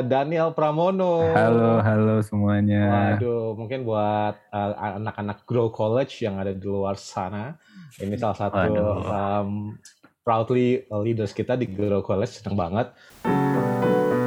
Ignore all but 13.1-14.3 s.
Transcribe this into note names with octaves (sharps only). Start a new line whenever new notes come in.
C#3 F#3 A3 A4
B2 G3 B3
D3 F#3 A3 B4
B2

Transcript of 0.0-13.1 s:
Daniel Pramono. Halo, halo semuanya. Waduh, mungkin buat uh, anak-anak Grow College yang ada di luar sana, ini salah satu um, proudly leaders kita di Grow College, senang banget.